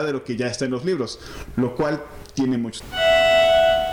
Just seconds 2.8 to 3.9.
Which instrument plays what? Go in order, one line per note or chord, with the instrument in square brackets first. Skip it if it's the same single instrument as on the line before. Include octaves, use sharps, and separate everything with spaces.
[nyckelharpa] E5 F#5